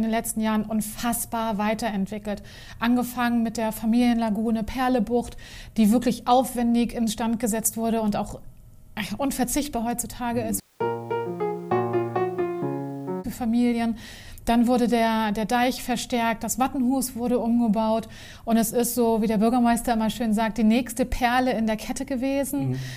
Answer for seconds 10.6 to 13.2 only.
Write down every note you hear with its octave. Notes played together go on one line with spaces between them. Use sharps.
A#2 A#4
A#4
F3
G#4
A#2 F#4
F4
F3 F#4
F4
C#3
F#3